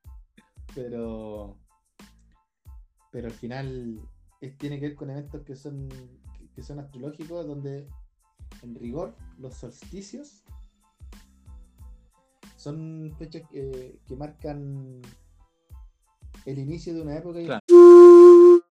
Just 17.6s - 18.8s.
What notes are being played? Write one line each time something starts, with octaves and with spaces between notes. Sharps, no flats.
F4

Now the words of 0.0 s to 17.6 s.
Pero, pero al final es- tiene que ver con eventos que son, que, que son astrológicos, donde en rigor los solsticios son fechas que, que marcan el inicio de una época y Claro.